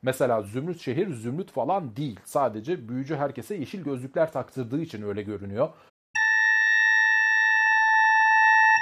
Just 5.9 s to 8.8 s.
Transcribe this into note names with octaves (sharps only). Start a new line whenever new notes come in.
A5 A#6